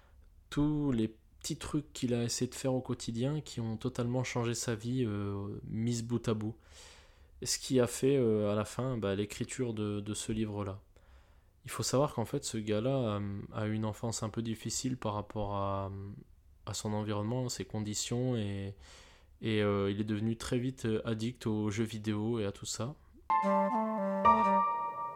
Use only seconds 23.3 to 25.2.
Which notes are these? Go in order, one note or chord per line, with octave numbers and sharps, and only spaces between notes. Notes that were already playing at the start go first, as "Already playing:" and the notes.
Already playing: A5 C6
G3
B3
A3
G3
A3 A#5 D6
G3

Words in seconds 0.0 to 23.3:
tous les petits trucs qu'il a essayé de faire au quotidien qui ont totalement changé sa vie, mise bout à bout. Ce qui a fait euh, à la fin bah, l'écriture de, de ce livre-là. Il faut savoir qu'en fait, ce gars-là euh, a eu une enfance un peu difficile par rapport à, à son environnement, ses conditions et, Et il est devenu très vite addict aux jeux vidéo et à tout ça.